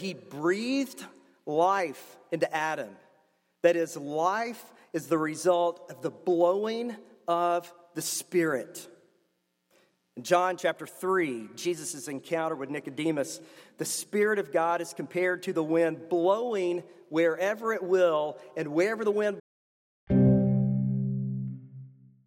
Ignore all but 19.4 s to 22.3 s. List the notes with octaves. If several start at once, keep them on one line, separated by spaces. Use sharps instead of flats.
C3 G3